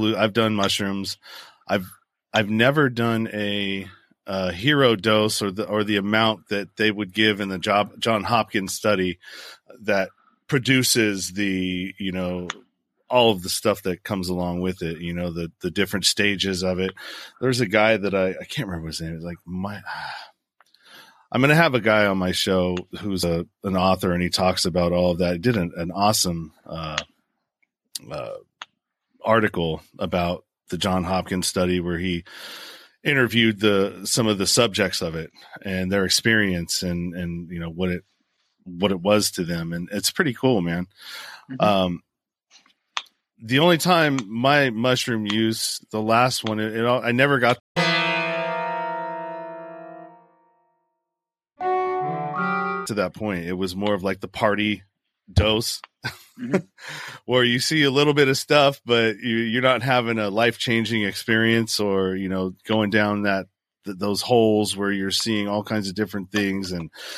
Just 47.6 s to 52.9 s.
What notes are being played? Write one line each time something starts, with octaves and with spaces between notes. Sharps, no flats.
E3 F3 A#3
D4 F#4 F#5
D3 E3
F#3 G4 C#6 D#6 F6